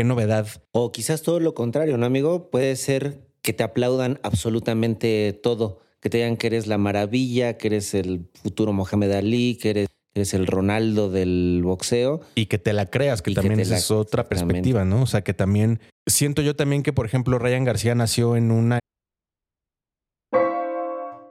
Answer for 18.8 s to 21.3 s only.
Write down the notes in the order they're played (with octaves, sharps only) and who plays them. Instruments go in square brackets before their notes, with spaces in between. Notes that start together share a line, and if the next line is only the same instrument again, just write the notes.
[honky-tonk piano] D4 E4 C5 F5 C#6 B6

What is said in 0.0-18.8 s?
novedad O quizás todo lo contrario, ¿no, amigo? Puede ser que te aplaudan absolutamente todo, que te digan que eres la maravilla, que eres el futuro Mohamed Ali, que eres, eres el Ronaldo del boxeo. y que te la creas, que también la- es otra perspectiva, ¿no? O sea, que también siento yo también que, por ejemplo, Ryan García nació en una